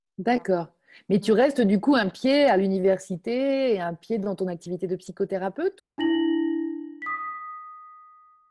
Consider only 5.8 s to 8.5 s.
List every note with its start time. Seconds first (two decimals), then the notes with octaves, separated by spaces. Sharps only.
5.98 D4 E4 A#6 F#7
7.02 D#6 B6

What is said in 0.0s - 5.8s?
D'accord. Mais tu restes du coup un pied à l'université et un pied dans ton activité de psychothérapeute